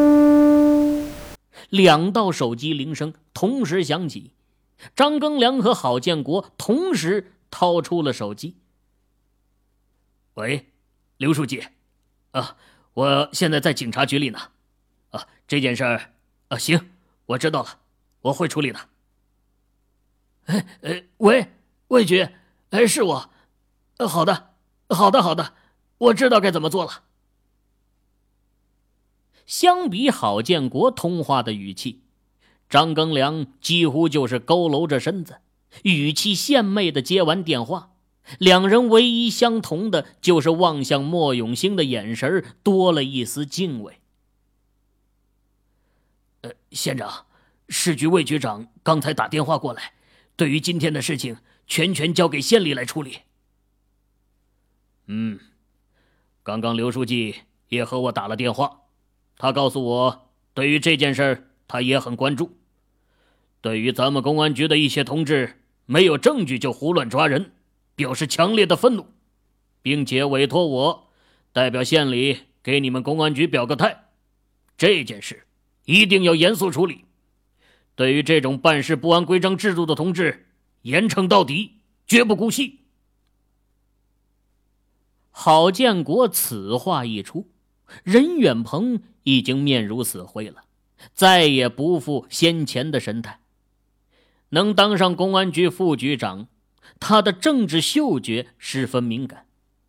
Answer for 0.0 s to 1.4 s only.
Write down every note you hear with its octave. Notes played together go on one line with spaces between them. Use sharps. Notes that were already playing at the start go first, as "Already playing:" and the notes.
Already playing: D4